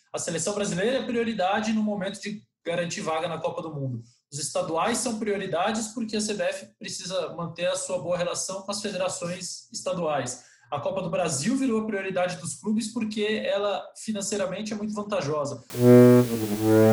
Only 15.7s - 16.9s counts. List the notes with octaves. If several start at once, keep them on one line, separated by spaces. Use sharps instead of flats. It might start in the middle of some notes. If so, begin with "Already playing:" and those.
B2
A#2
A2
G#2
A2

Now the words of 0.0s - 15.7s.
A seleção brasileira é prioridade no momento de garantir vaga na Copa do Mundo. Os estaduais são prioridades porque a CBF precisa manter a sua boa relação com as federações estaduais. A Copa do Brasil virou a prioridade dos clubes porque ela financeiramente é muito vantajosa.